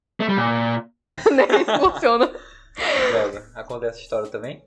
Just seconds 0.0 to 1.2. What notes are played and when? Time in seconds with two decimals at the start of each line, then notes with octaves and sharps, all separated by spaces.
0.20 A3
0.29 G3
0.37 A#2